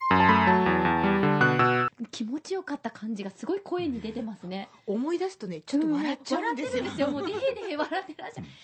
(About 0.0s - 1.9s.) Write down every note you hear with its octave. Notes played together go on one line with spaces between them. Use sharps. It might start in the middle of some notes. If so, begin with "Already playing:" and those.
Already playing: C6
F#2
A5
A3 B5
F#3 A5
E2
E2
G3
D3
B2 F#6
B2 E6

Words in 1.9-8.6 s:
気持ちよかった感じがすごい声に出てますね。思い出すとねちょっと笑っちゃうんですよ,、笑ってるんですよもうデヘデヘ笑ってらっしゃる